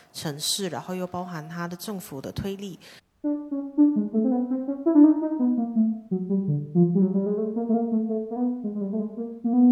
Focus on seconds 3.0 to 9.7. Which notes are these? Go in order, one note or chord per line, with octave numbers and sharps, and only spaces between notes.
D4
C#4
D4
G#3
A3
C4
B3
C4
C#4
E4
D4
D#4
D#4
B3
A#3
A3
F#3
G3
D3
F3
G3
F#3
G3
G#3
A3
A#3
A3
A#3
A3
A3
A#3
B3
G#3
G#3
G3
A3
G#3
A#3
A#3
B3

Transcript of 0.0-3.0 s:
城市，然后又包含它的政府的推力，